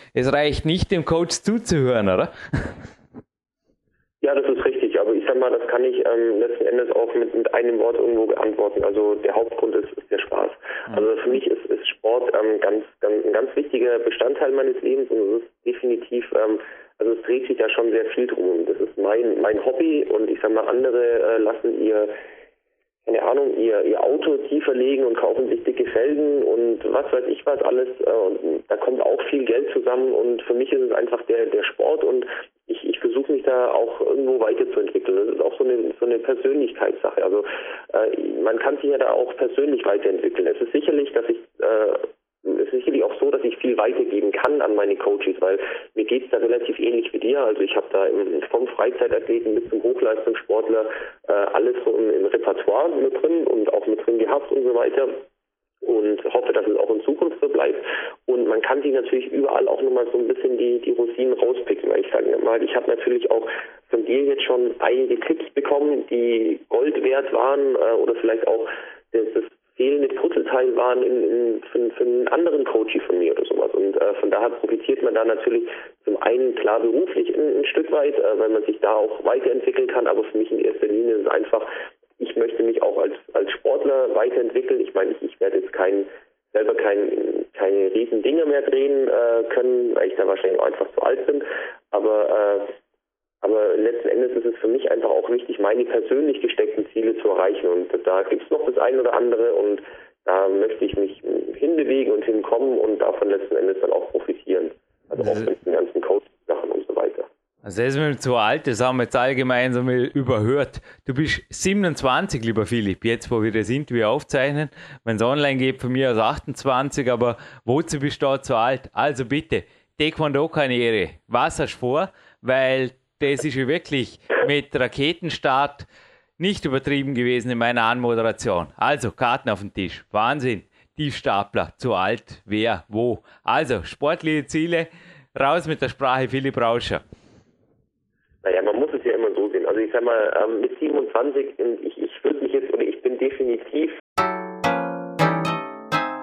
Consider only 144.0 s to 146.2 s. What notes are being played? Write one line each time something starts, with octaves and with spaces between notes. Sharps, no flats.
F#3 E4 F#4 G4 A4
F3 A#3 C#4 B4
E3 G3 C#4 D#4 G4 A4
A3 A4 D#5
C4 D#4 C5 E5 G#5